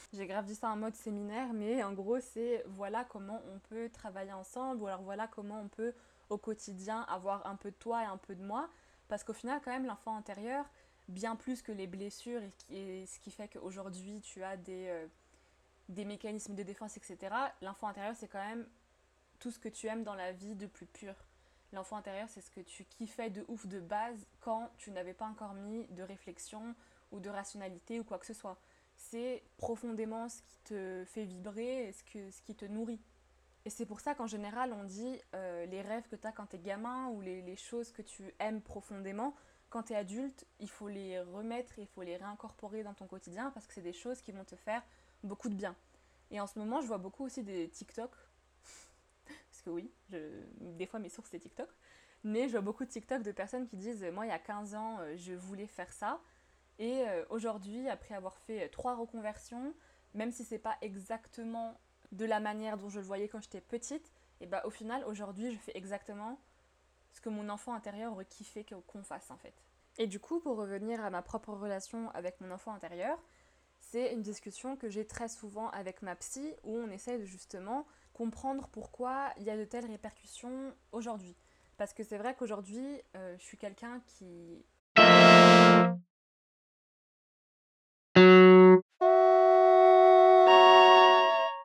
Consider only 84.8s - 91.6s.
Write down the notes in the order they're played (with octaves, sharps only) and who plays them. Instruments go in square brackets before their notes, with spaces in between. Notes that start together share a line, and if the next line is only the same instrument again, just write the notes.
[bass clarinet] F3 [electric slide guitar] A3 F4 D#5 [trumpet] A#3 [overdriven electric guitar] E5
[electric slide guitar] F#3
[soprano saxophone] F#4 [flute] E5
[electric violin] C#5 A#5